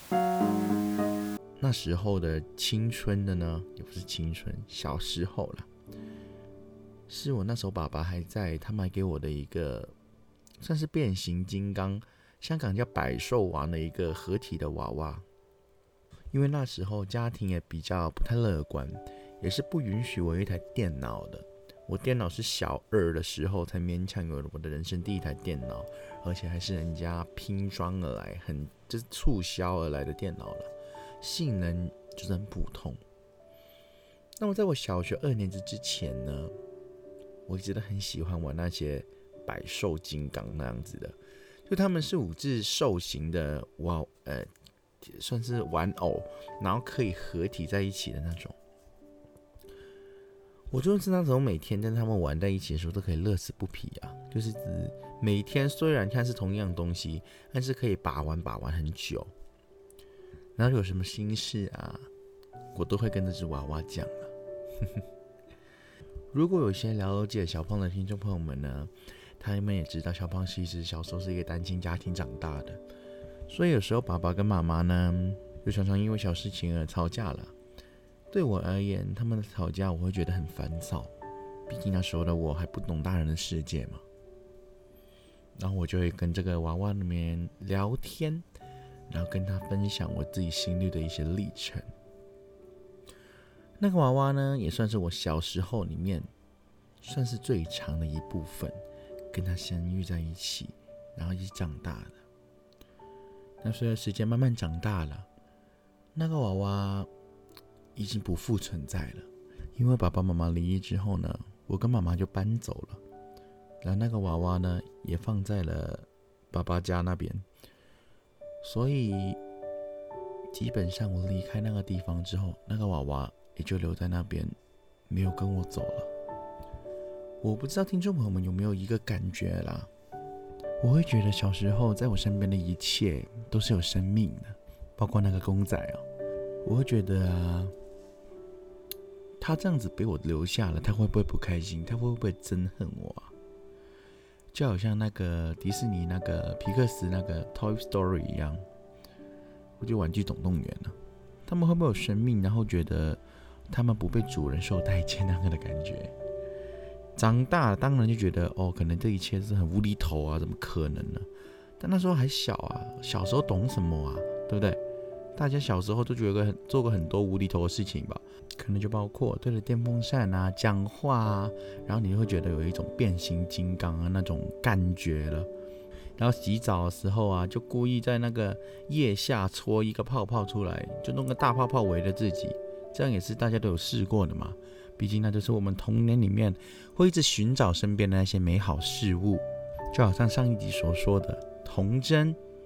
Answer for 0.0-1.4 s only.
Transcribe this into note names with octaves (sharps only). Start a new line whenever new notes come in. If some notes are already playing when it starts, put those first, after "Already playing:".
F#3 F5
G#2
G#2
G#2 D#5